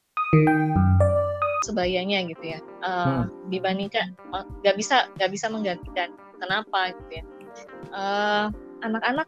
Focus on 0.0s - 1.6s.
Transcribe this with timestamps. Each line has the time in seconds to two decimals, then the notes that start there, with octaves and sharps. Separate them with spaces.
0.17 D#6
0.33 D#3
0.47 G5
0.76 F#2
1.00 D5
1.42 D#6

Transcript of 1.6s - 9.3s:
sebayanya gitu ya uh, hmm. dibandingkan nggak uh, bisa nggak bisa menggantikan kenapa gitu ya anak-anak